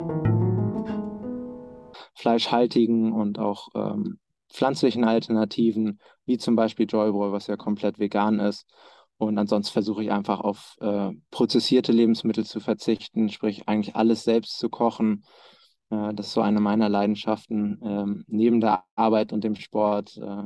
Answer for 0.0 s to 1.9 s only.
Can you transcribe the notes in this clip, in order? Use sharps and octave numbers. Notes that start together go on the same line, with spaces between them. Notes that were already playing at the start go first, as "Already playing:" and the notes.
Already playing: E3 F3
D#3
A2 F3
F#3
G#3
A3
G#3
B3